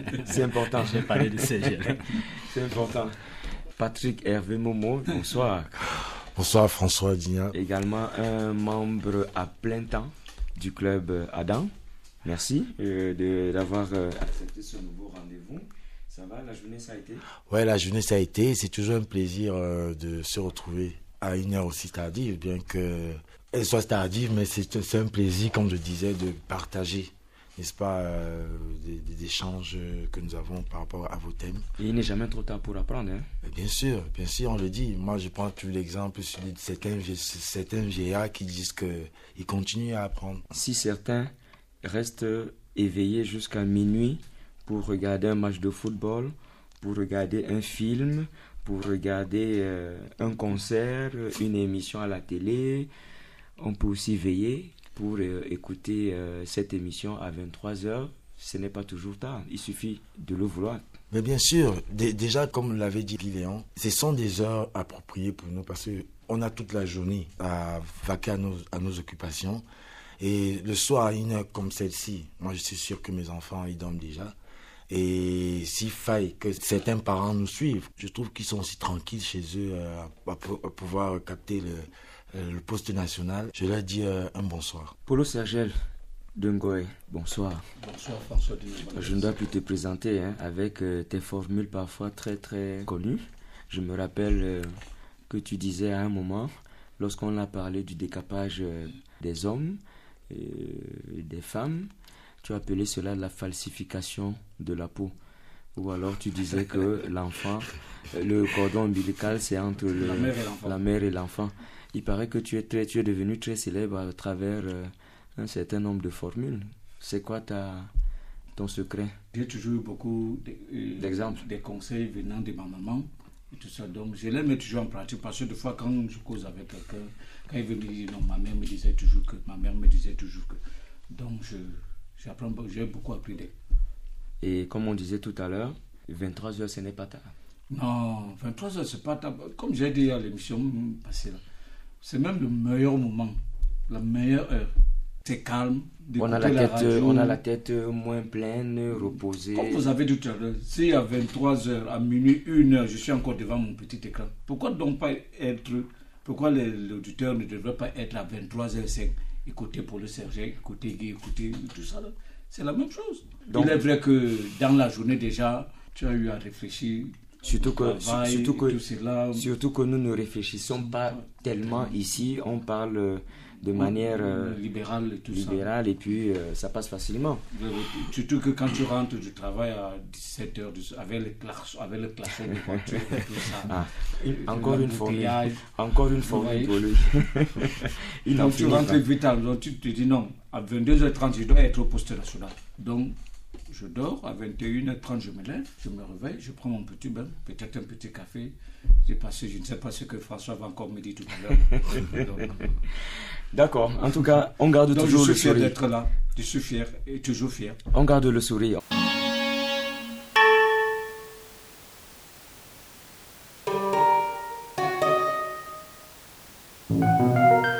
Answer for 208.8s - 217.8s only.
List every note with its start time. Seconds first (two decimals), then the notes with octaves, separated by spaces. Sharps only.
208.91 A#3 C#4 C#5
210.36 A4 A5 C#6 A6 A#6 D7
213.67 G3
213.93 A#4
214.78 F#4
215.02 D#5
216.90 A1
217.02 F#5
217.19 B2
217.36 F5
217.51 A#4
217.64 G6